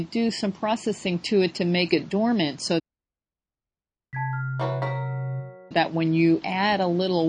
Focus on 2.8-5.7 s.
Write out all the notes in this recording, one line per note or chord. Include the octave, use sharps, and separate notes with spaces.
C3 A5 G#6 B6
F6
E3 F#3 B4
F#3 A#4 B6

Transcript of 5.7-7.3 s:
that when you add a little